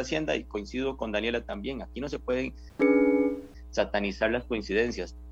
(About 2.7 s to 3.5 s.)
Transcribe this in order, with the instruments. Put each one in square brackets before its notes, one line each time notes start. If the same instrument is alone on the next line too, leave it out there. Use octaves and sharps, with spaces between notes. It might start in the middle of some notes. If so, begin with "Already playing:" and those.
[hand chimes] C#4 D4 G#4 B4 C#7